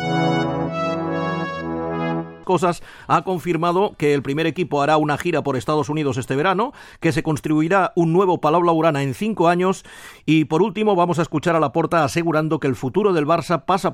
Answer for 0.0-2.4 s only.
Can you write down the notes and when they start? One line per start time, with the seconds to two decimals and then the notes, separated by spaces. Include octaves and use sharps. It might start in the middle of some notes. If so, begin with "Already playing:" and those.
Already playing: E2 C#3 E3 F#5
0.66 F#2 E3 E5
1.06 C#5
1.45 E2 E3
1.84 G#4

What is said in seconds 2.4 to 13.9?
cosas, ha confirmado que el primer equipo hará una gira por Estados Unidos este verano, que se construirá un nuevo Palau Blaugrana en cinco años y por último vamos a escuchar a Laporta asegurando que el futuro del Barça pasa